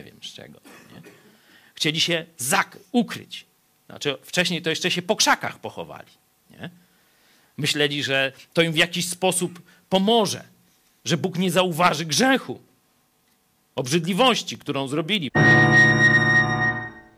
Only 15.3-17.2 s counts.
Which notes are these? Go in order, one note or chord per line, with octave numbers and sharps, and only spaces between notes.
A1 D2 A#2 A#6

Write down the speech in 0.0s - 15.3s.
wiem z czego. Nie? Chcieli się zak ukryć. Znaczy, wcześniej to jeszcze się po krzakach pochowali. Nie? Myśleli, że to im w jakiś sposób pomoże, że Bóg nie zauważy grzechu, obrzydliwości, którą zrobili